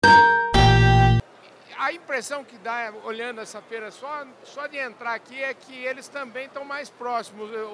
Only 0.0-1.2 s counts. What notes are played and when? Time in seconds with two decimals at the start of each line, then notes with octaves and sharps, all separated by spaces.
0.04 A#4 G6
0.54 A1 A#2 G4 G5